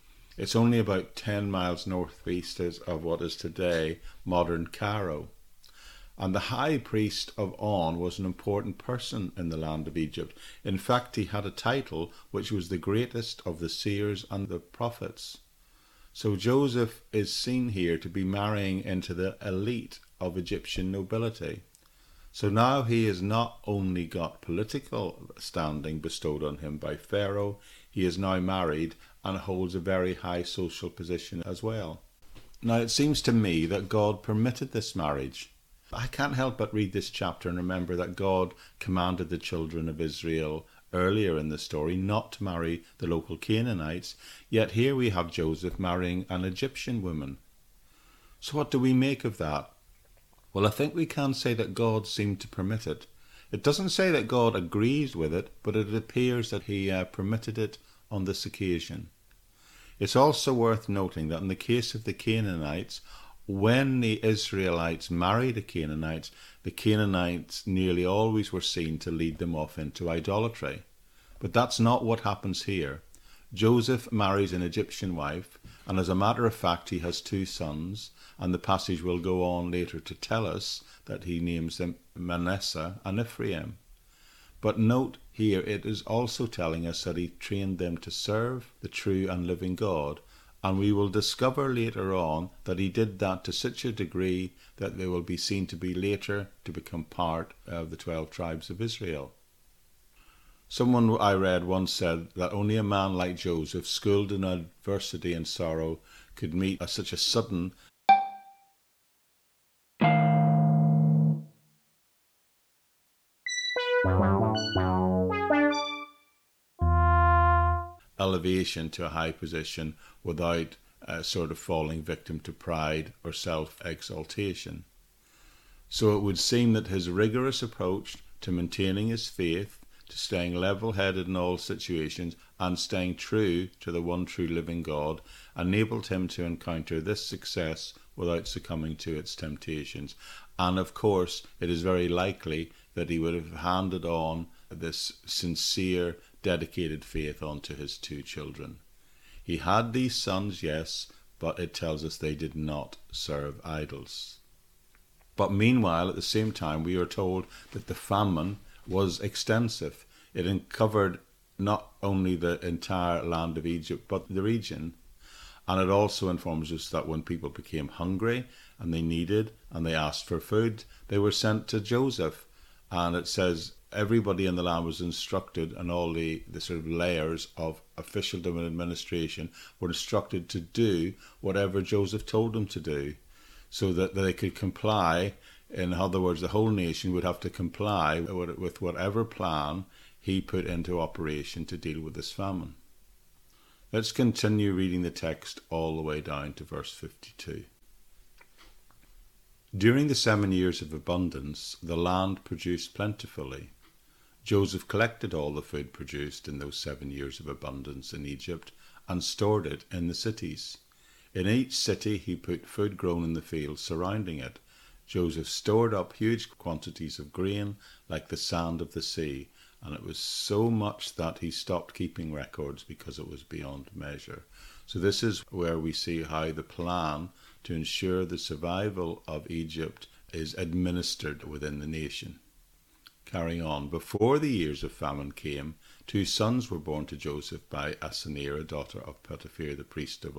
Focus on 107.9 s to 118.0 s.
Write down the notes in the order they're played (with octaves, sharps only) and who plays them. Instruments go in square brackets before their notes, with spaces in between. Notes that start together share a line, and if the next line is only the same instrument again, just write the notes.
[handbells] G5
[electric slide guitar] A2 D#3 F5
[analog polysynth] B6
B4
F#2
G2
A2
F#6
F#2
G#4
D4
D6
[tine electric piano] E2 [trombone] F4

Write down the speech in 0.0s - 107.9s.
It's only about 10 miles northeast of what is today modern Cairo. And the high priest of On was an important person in the land of Egypt. In fact, he had a title which was the greatest of the seers and the prophets. So Joseph is seen here to be marrying into the elite of Egyptian nobility. So now he has not only got political standing bestowed on him by Pharaoh, he is now married and holds a very high social position as well. Now it seems to me that God permitted this marriage I can't help but read this chapter and remember that God commanded the children of Israel earlier in the story not to marry the local Canaanites, yet here we have Joseph marrying an Egyptian woman. So, what do we make of that? Well, I think we can say that God seemed to permit it. It doesn't say that God agrees with it, but it appears that He uh, permitted it on this occasion. It's also worth noting that in the case of the Canaanites, when the Israelites married the Canaanites, the Canaanites nearly always were seen to lead them off into idolatry. But that's not what happens here. Joseph marries an Egyptian wife, and as a matter of fact, he has two sons, and the passage will go on later to tell us that he names them Manasseh and Ephraim. But note here it is also telling us that he trained them to serve the true and living God, and we will discover later on that he did that to such a degree that they will be seen to be later to become part of the 12 tribes of Israel. Someone I read once said that only a man like Joseph, schooled in adversity and sorrow, could meet a, such a sudden